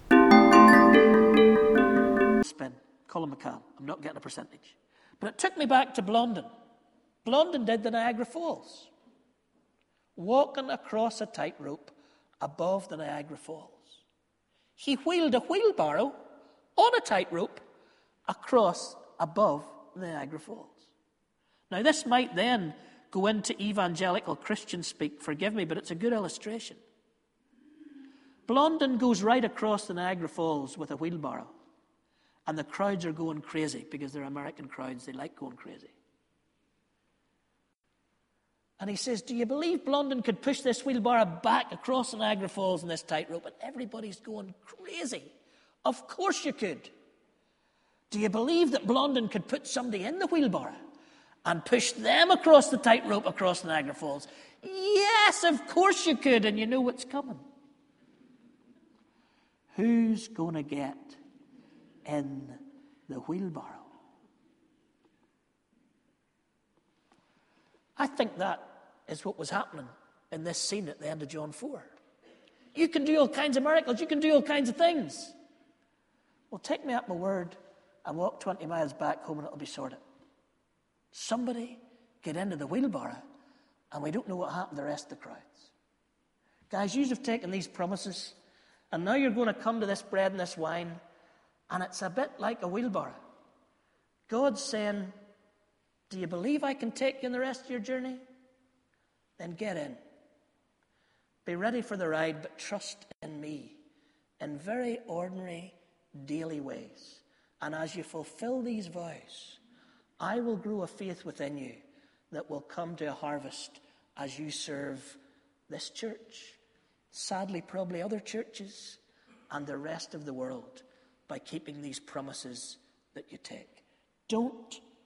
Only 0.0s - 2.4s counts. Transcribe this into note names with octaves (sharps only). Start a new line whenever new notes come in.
C4 E4 G4
A3 G5
C4 E4 G4 C6
A6
A3 B6
D4 A4
A3
D4 A4
A3
C4 G4
A3
C4 G4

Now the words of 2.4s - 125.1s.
spin. Colum McCann. I'm not getting a percentage. But it took me back to Blondin. Blondin did the Niagara Falls, walking across a tightrope above the Niagara Falls. He wheeled a wheelbarrow on a tightrope across above the Niagara Falls. Now, this might then go into evangelical Christian speak, forgive me, but it's a good illustration. Blondin goes right across the Niagara Falls with a wheelbarrow, and the crowds are going crazy because they're American crowds, they like going crazy. And he says, Do you believe Blondin could push this wheelbarrow back across the Niagara Falls in this tightrope? And everybody's going crazy. Of course you could. Do you believe that Blondin could put somebody in the wheelbarrow and push them across the tightrope across Niagara Falls? Yes, of course you could, and you know what's coming. Who's going to get in the wheelbarrow? I think that is what was happening in this scene at the end of John 4. You can do all kinds of miracles, you can do all kinds of things. Well, take me at my word and walk 20 miles back home and it'll be sorted. Somebody get into the wheelbarrow and we don't know what happened to the rest of the crowds. Guys, you have taken these promises and now you're going to come to this bread and this wine and it's a bit like a wheelbarrow. God's saying, Do you believe I can take you in the rest of your journey? Then get in. Be ready for the ride, but trust in me in very ordinary, daily ways. And as you fulfill these vows, I will grow a faith within you that will come to a harvest as you serve this church. Sadly, probably other churches and the rest of the world by keeping these promises that you take. Don't